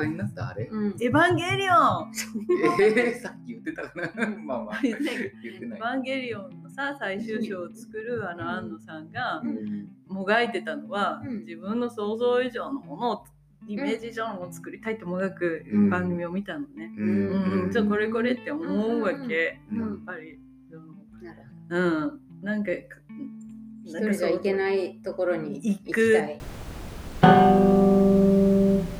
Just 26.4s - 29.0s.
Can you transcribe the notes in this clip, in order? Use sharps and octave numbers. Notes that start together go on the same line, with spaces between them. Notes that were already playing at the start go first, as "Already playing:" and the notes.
B2 F3 G3 F#5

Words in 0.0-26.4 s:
映画。になったあれ？うん「エヴァンゲリオン!」えー、さっき言ってたかな。まあまあ。言ってない。エヴァンゲリオンのさ最終章を作るあの安野さんがうん。もがいてたのは、うん。自分の想像以上のものをイメージ以上のものを作りたいってもがくうん。番組を見たのね。ううん。ん。じゃあこれこれって思うわけ、うん。やっぱり。うんなるほど。うん、なんか一人じゃ行けないところに行行きたくい。